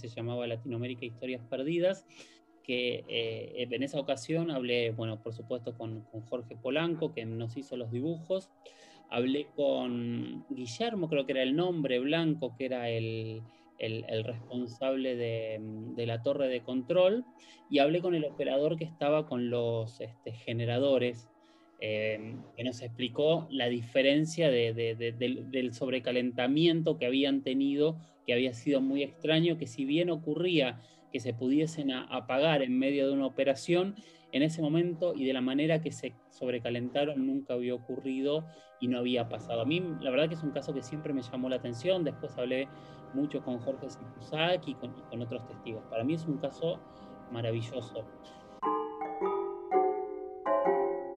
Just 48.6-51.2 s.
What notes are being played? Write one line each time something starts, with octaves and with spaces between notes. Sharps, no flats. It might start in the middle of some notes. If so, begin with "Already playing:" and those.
D#4 A4 G#5 A#5 C6
D#5 G5
F4 G4 G#5 B5 D#6
D#4 F#4 G#4 C5 F#5
D#4 C5 C#5 E5 G#5 C6
C#4 F4 G4 F5 G5 G#5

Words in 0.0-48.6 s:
se llamaba Latinoamérica Historias Perdidas, que eh, en esa ocasión hablé, bueno, por supuesto con, Jorge Polanco, que nos hizo los dibujos, hablé con Guillermo, creo que era el nombre blanco, que era el, el, responsable de, la torre de control y hablé con el operador que estaba con los este, generadores, eh, que nos explicó la diferencia del, sobrecalentamiento que habían tenido, que había sido muy extraño, que si bien ocurría que se pudiesen apagar en medio de una operación, en ese momento y de la manera que se sobrecalentaron nunca había ocurrido y no había pasado. A mí la verdad que es un caso que siempre me llamó la atención, después hablé mucho con Jorge Sipuzak y con, otros testigos. Para mí es un caso maravilloso.